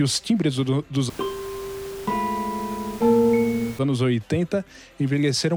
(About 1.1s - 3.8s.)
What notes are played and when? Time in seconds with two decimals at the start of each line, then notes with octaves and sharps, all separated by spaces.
1.19 G4 C6
2.07 G#3 A3 F4 B5
3.01 A#2 A3 A#3 A#4 A5
3.33 C#7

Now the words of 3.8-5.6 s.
anos 80 envelheceram